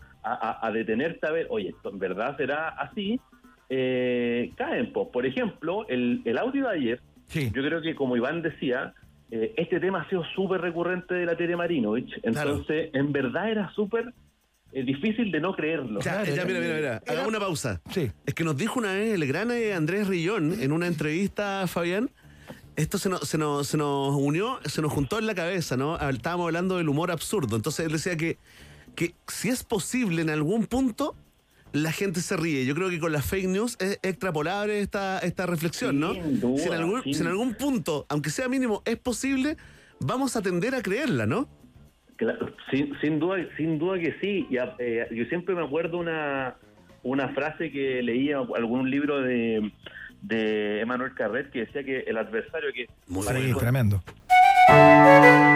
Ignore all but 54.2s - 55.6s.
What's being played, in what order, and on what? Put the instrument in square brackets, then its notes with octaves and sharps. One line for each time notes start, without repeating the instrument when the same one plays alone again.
[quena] F#5
G5
F#5
[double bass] D3 [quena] E5
[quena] C#5
B4